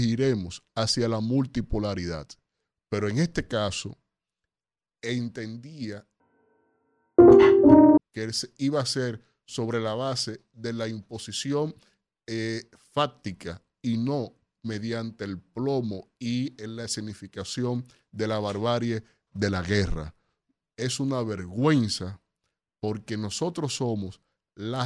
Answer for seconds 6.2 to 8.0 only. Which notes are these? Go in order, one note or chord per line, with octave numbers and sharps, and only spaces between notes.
F4
G4
D4
D#4